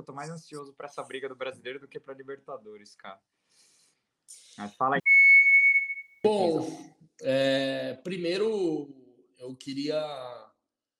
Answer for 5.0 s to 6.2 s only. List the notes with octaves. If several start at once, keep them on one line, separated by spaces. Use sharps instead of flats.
C#7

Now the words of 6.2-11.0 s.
Bom, é, primeiro eu queria